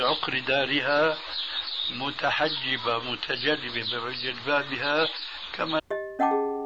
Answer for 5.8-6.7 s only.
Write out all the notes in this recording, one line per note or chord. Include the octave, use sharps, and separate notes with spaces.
G4 D#5
C#4 D#5 F#5 G5 A5 D6
G#4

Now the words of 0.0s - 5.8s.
عقر دارها متحجبة متجلبة بجلبابها كما